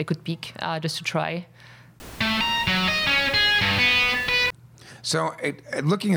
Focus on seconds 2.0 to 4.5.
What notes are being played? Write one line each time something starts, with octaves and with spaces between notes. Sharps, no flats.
A3
A#5
F#3
D#5
C#4
G#4
G2
B3
B4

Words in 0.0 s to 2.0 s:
good pick uh, just to try.